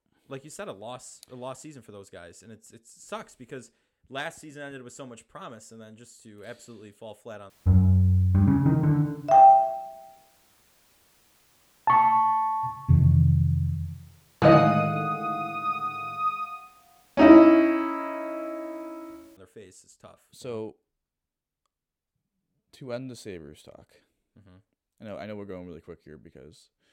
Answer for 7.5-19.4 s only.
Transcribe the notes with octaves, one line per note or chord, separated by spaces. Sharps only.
F#2
G2
C#3
D#3
D3
E5 G5
A5 C#6
F2 C3 D#3 E3
A2 D3 D#3 G#3 D#5 F5 F#5 D#6
C#4 D#4 E4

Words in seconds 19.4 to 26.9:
their face is tough. So to end the Sabres talk, Mhm. I know I know we're going really quick here because